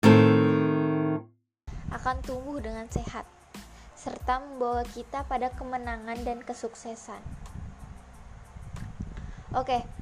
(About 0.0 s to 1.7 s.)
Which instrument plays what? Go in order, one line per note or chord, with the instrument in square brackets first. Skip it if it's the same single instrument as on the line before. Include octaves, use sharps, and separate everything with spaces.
[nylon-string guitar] A2 D#3 C4 A4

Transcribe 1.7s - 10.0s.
akan tumbuh dengan sehat serta membawa kita pada kemenangan dan kesuksesan. Oke,